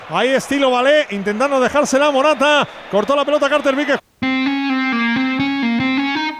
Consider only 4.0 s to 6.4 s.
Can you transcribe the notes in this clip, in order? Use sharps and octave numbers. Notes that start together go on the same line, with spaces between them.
C4
C#4
C4
A#3
C4
C#4
A#3
C4
C#4
D#4